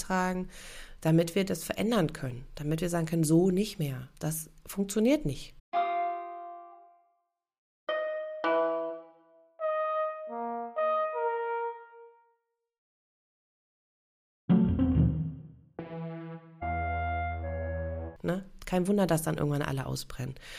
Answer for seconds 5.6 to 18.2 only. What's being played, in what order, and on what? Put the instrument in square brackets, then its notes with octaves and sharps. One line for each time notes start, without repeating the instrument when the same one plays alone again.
[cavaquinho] F4 G4 F5 D#6
[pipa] D#5
E3
[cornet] D#5
A#3
D#5
A#4
[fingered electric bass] F3 F#3 A3
A#1 F2
E1 B3 C4
D#2 B2 D#3 F3
[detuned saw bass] E3
[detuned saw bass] E2 [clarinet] F5
[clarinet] C#5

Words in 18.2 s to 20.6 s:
Ne? Kein Wunder, dass dann irgendwann alle ausbrennen.